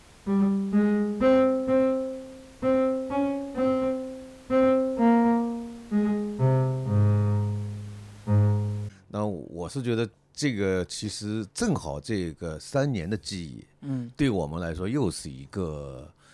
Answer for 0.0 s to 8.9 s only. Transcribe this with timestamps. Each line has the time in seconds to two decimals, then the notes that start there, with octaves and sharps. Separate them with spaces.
0.27 G3
0.73 G#3
1.21 C4
1.68 C4
2.63 C4
3.10 C#4
3.56 C4
4.51 C4
4.98 A#3
5.92 G#3
6.40 C3
6.86 G#2
8.27 G#2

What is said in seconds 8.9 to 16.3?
那我是觉得这个其实正好这个三年的记忆，嗯，对我们来说又是一个。